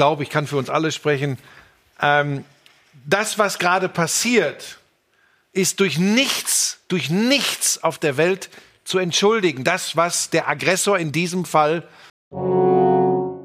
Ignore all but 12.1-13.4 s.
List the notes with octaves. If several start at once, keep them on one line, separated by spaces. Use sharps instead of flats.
F2 C#3 F#3